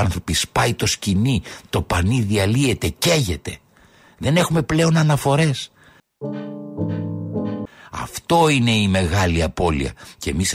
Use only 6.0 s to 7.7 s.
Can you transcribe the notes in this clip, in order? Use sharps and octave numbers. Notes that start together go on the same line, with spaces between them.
D3 G#3 D4
G#2 E3 A3 D4
A2 G#3 B3 D4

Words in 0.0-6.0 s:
άνθρωποι σπάει το σκηνή, το πανί διαλύεται, καίγεται. Δεν έχουμε πλέον αναφορές.